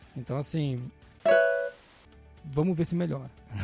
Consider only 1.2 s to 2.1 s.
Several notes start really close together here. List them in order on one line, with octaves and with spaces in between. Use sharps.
E5 C#5 B4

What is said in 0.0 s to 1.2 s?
Então, assim,